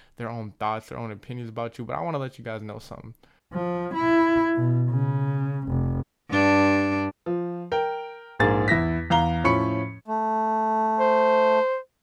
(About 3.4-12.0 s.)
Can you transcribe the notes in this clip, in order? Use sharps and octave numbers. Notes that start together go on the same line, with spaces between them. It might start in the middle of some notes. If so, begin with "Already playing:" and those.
F3
E4
B2
C#3
F1
G2 D4
F3
A#4 G5
A#1 G#2 A#3 G#4 A6
E2 E4 A#6 B6
E2 F5 A#5 G7
A2 F3 C#4 B5 C#6 C#7
A3
C5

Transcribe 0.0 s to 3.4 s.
their own thoughts, their own opinions about you. But I want to let you guys know something.